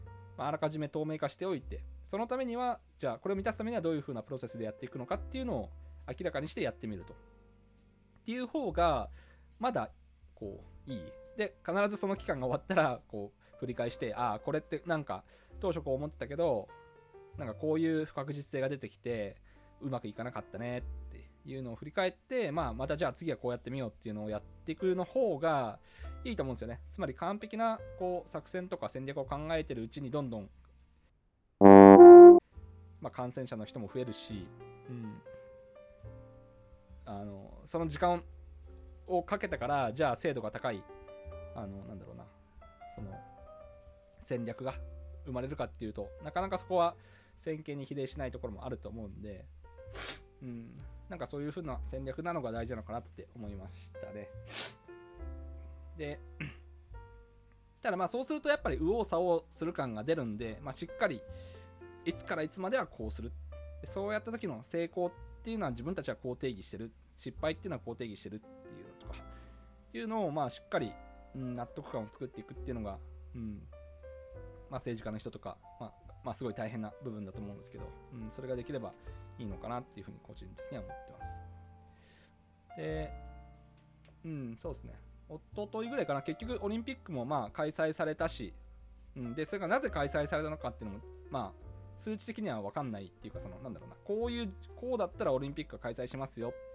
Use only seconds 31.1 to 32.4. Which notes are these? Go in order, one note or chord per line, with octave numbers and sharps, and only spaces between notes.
G2
F4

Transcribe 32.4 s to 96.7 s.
まあ、感染者の人も増えるし、うん、あのその時間をかけたからじゃあ精度が高いあのなんだろうなその戦略が生まれるかっていうとなかなかそこは先見に比例しないところもあると思うんで、うん、なんかそういう風な戦略なのが大事なのかなって思いましたね。で、ただまあそうするとやっぱり右往左往する感が出るんで、まあ、しっかりいつからいつまではこうする。そうやった時の成功っていうのは自分たちはこう定義してる。失敗っていうのはこう定義してるっていうのとか、いうのをまあしっかり、うん、納得感を作っていくっていうのが、うん、まあ、政治家の人とか、まあ、まあ、すごい大変な部分だと思うんですけど、うん、それができればいいのかなっていうふうに個人的には思ってます。で、うん、そうですね。おとといぐらいかな、結局オリンピックもまあ開催されたし、うん、で、それがなぜ開催されたのかっていうのも、まあ、数値的には分かんないっていうか、その、なんだろうな、こういう、こうだったらオリンピックが開催しますよ、